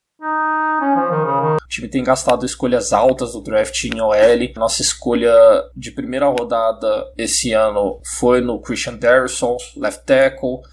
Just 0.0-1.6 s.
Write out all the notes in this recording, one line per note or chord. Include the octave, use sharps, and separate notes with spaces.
D#4
C#4
F3
D#3
C#3
D#3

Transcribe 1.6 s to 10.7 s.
O time tem gastado escolhas altas do draft em OL. Nossa escolha de primeira rodada esse ano foi no Christian Darrison, left tackle.